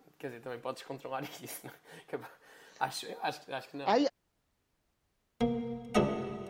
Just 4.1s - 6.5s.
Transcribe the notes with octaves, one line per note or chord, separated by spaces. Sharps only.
A#3
C#2 G2 E4 D5 D#5 F#5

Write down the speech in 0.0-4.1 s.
quer dizer, também podes controlar isso. não é? Acho, eu acho, acho que não.